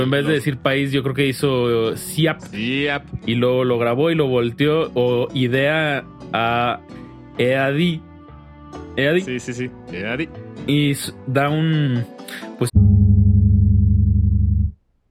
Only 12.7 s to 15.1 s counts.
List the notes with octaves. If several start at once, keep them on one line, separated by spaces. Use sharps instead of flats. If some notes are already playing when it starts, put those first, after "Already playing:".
D1 G2 G#3